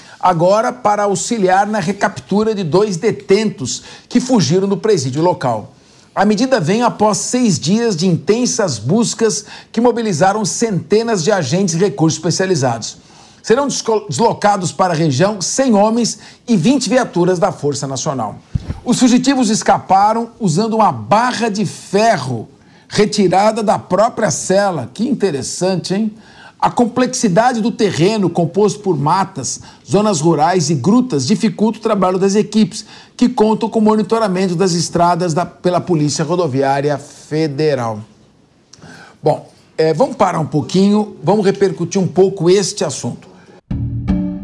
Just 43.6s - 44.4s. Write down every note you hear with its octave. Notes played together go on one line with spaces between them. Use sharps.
D#1 A1
F#3 D4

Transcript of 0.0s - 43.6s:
agora para auxiliar na recaptura de dois detentos que fugiram do presídio local. A medida vem após seis dias de intensas buscas que mobilizaram centenas de agentes e recursos especializados. Serão deslocados para a região 100 homens e 20 viaturas da Força Nacional. Os fugitivos escaparam usando uma barra de ferro retirada da própria cela. Que interessante, hein? A complexidade do terreno, composto por matas, zonas rurais e grutas, dificulta o trabalho das equipes, que contam com monitoramento das estradas da, pela Polícia Rodoviária Federal. Bom, é, vamos parar um pouquinho, vamos repercutir um pouco este assunto.